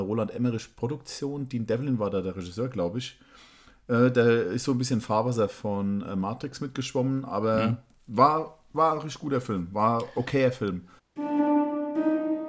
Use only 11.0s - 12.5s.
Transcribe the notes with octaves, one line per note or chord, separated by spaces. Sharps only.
D4
D#4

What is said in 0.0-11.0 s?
Roland Emmerich Produktion. Dean Devlin war da der Regisseur, glaube ich. Äh, der ist so ein bisschen Fahrwasser von äh, Matrix mitgeschwommen, aber Mhm. war, war ein richtig guter Film, war okayer Film.